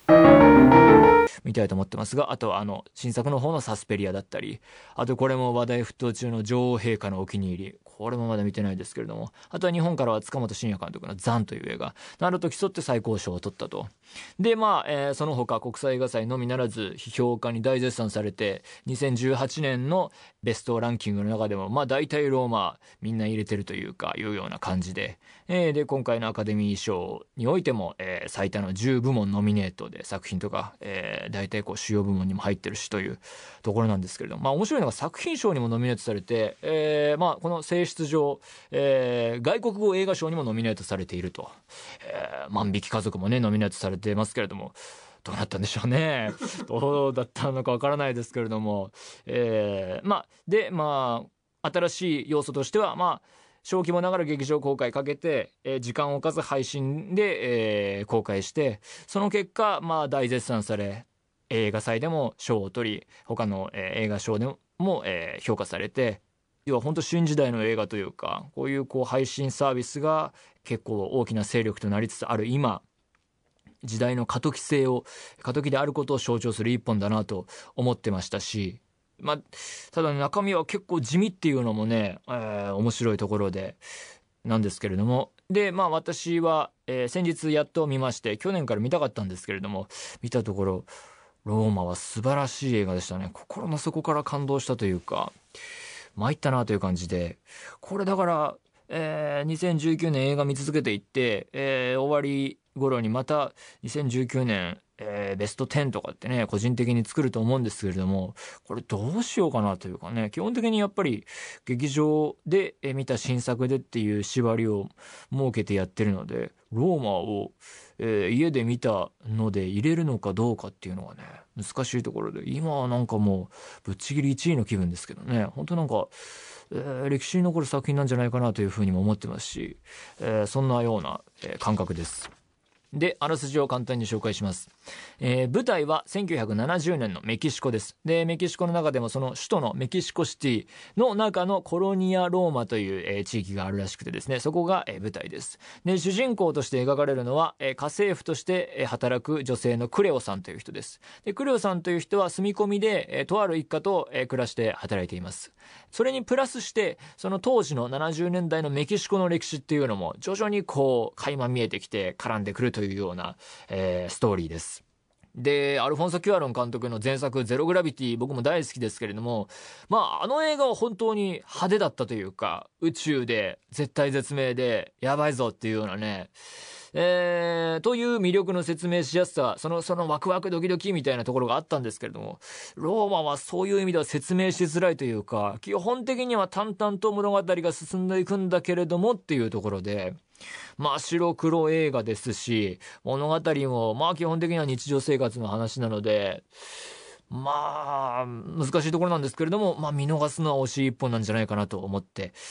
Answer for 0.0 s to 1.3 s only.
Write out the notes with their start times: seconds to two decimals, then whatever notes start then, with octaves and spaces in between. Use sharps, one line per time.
0.09 E3 D#5
0.24 D2 C#5
0.40 D2 A#4
0.56 C3
0.72 E3 A#4
0.88 D2 A4
1.03 A#4